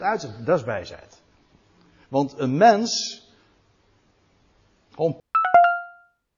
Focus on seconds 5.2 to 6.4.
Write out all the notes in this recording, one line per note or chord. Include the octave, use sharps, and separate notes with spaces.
E6
F#5
F5
F6